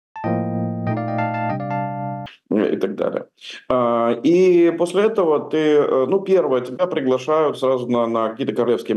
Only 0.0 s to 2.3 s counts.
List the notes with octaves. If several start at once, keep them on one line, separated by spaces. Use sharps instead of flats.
A5
A2 F3 A#3 D#5 G5
A#2 A3 D#4 D#5 G5
D5 F5
D#5 G5
F5 A5
F5 A5
C3 G3 D4 D#5 G5
D5 F5
F5 A5